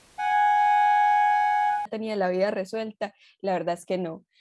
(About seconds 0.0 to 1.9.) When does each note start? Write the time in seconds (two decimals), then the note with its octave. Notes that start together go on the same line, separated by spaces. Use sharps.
0.18 F#5 G#5